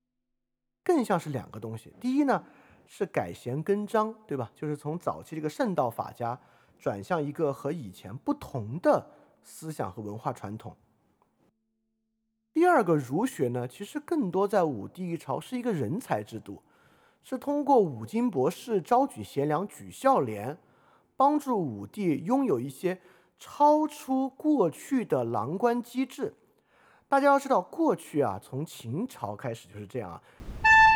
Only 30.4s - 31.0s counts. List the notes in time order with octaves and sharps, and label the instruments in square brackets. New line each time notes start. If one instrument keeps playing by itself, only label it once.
[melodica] A5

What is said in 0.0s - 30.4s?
更像是两个东西。第一呢，是改弦更张，对吧？就是从早期这个圣道法家，转向一个和以前不同的思想和文化传统。第二个儒学呢，其实更多在武帝一朝是一个人才制度，是通过五经博士招举贤良、举孝廉，帮助武帝拥有一些超出过去的郎官机制。大家要知道，过去啊，从秦朝开始就是这样啊。